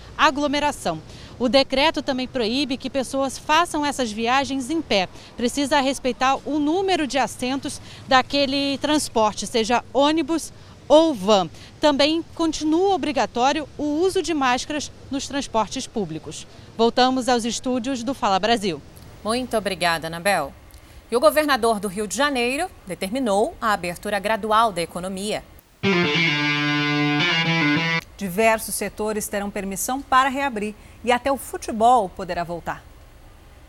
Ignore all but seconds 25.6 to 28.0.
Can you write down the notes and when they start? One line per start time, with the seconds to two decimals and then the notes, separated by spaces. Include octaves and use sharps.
25.84 G3
25.92 F3
26.04 D3
26.14 E3
26.27 D3
27.20 F3
27.30 E3
27.45 E3
27.61 D3
27.77 E3